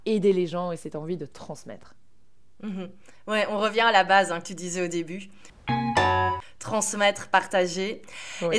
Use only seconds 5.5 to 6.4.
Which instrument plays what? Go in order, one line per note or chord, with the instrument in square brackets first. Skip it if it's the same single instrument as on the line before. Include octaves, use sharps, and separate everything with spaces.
[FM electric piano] C3 A#3 [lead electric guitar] G#5
[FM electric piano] F#2 [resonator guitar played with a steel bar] F#3 [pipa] A5 [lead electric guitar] B5